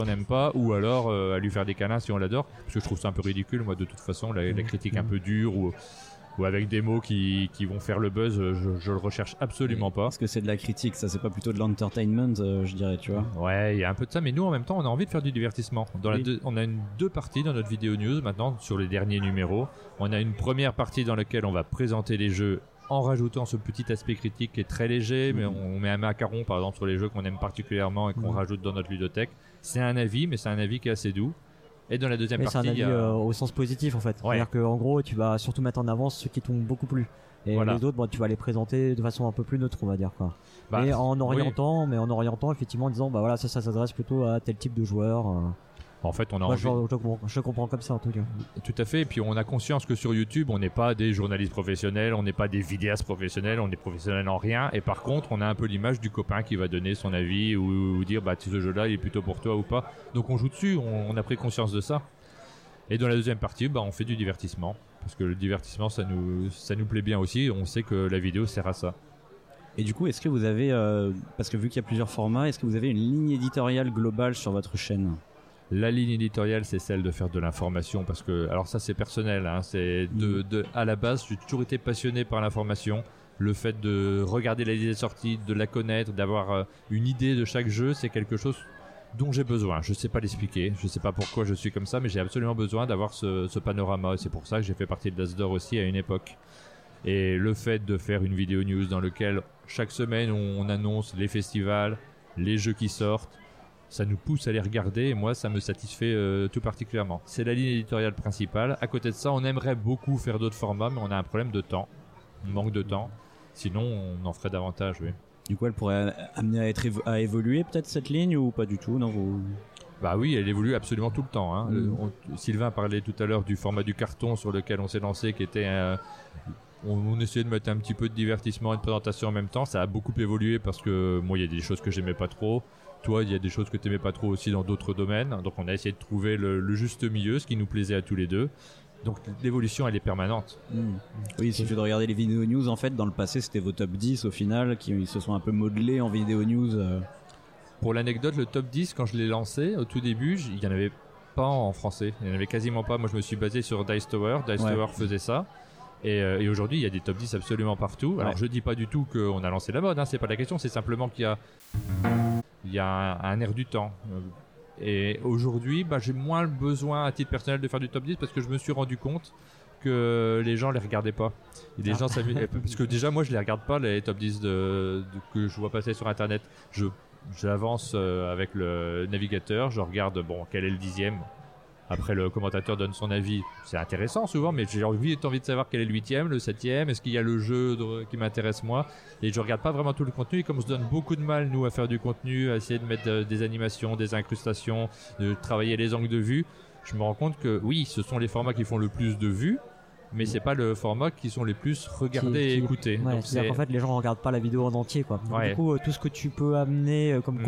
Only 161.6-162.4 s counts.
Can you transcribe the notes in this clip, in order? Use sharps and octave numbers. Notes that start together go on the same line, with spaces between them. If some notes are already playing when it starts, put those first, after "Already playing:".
G#2
F#2
A#2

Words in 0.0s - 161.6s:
n'aime pas, ou alors euh, à lui faire des câlins si on l'adore, parce que je trouve ça un peu ridicule moi de toute façon la, la critique un peu dure ou, ou avec des mots qui, qui vont faire le buzz, euh, je, je le recherche absolument pas. Parce que c'est de la critique, ça c'est pas plutôt de l'entertainment, euh, je dirais, tu vois. Ouais, il y a un peu de ça, mais nous en même temps, on a envie de faire du divertissement. Dans la Oui. deux- on a une, deux parties dans notre vidéo news maintenant sur les derniers numéros. On a une première partie dans laquelle on va présenter les jeux en rajoutant ce petit aspect critique qui est très léger, mais Mhm. on met un macaron par exemple sur les jeux qu'on aime particulièrement et qu'on Mhm. rajoute dans notre ludothèque. C'est un avis, mais c'est un avis qui est assez doux. Et dans la deuxième Mais c'est partie, un il y avis a- euh, au sens positif en fait. Ouais. C'est-à-dire que en gros, tu vas surtout mettre en avant ceux qui t'ont beaucoup plu. Et Voilà. les autres, bon, tu vas les présenter de façon un peu plus neutre, on va dire quoi. bah, et en oui. orientant, mais en orientant effectivement en disant bah voilà ça, ça s'adresse plutôt à tel type de joueur. En fait, on a Moi, envie. je, je comprends, je comprends comme ça en tout cas. Tout à fait. Et puis on a conscience que sur YouTube, on n'est pas des journalistes professionnels, on n'est pas des vidéastes professionnels, on est professionnels en rien. Et par contre, on a un peu l'image du copain qui va donner son avis ou, ou dire bah ce jeu-là il est plutôt pour toi ou pas. Donc on joue dessus, on, on a pris conscience de ça. Et dans la deuxième partie, bah on fait du divertissement parce que le divertissement ça nous ça nous plaît bien aussi. On sait que la vidéo sert à ça. Et du coup, est-ce que vous avez, euh, parce que vu qu'il y a plusieurs formats, est-ce que vous avez une ligne éditoriale globale sur votre chaîne? La ligne éditoriale, c'est celle de faire de l'information parce que, alors ça c'est personnel, hein, c'est de, de, à la base, j'ai toujours été passionné par l'information. Le fait de regarder la idée sortie, de la connaître, d'avoir euh, une idée de chaque jeu, c'est quelque chose dont j'ai besoin. Je sais pas l'expliquer, je sais pas pourquoi je suis comme ça, mais j'ai absolument besoin d'avoir ce, ce panorama. C'est pour ça que j'ai fait partie de l'Asdor aussi à une époque. Et le fait de faire une vidéo news dans lequel chaque semaine on annonce les festivals, les jeux qui sortent, ça nous pousse à les regarder et moi ça me satisfait euh, tout particulièrement. C'est la ligne éditoriale principale. À côté de ça, on aimerait beaucoup faire d'autres formats, mais on a un problème de temps. On manque de temps. Sinon, on en ferait davantage, oui. Du coup, elle pourrait amener à, être évo- à évoluer peut-être cette ligne ou pas du tout Non, vous... Bah oui, elle évolue absolument tout le temps. Hein. Euh, on- Sylvain parlait tout à l'heure du format du carton sur lequel on s'est lancé, qui était euh, on, on essayait de mettre un petit peu de divertissement et de présentation en même temps. Ça a beaucoup évolué parce que moi, il y a des choses que j'aimais pas trop. Toi, il y a des choses que t'aimais pas trop aussi dans d'autres domaines. Donc, on a essayé de trouver le, le juste milieu, ce qui nous plaisait à tous les deux. Donc, l'évolution, elle est permanente. Hmm. Oui, il suffit de regarder les vidéos news. En fait, dans le passé, c'était vos top 10 au final qui ils se sont un peu modelés en vidéo news. euh. Pour l'anecdote, le top 10, quand je l'ai lancé, au tout début, il y en avait pas en français. Il n'y en avait quasiment pas. Moi, je me suis basé sur Dice Tower. Dice Ouais. Tower faisait ça. Et, euh, et aujourd'hui, il y a des top 10 absolument partout. Alors, Ouais. je dis pas du tout qu'on a lancé la mode, hein, c'est pas la question, c'est simplement qu'il y a,